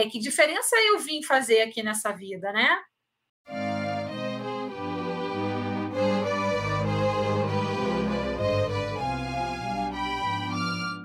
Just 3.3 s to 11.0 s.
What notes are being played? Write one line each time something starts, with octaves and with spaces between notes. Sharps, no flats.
G#2 D#3 G#3 C4 D#4 D5 F5
B2 G#3 C4 C5 D#5
G#4 C5
G2 F3 B3 D4 G4 B4
G#2 G3 B3 D#4
G#2 G3 D4 G#4 C5
B4 D5
G#1 G#2 D#3
G#4 C5
G#2 D#3 G3
G4 B4
C2 C3 F3 G#3
B4 D5
G#1 G2 D3 C5 D#5
B4 D5
C2 C3 F3 B3 F5 G#5
B1 B2 G3 D4
G5 B5
G#2 F3 B3 D4
D6 F6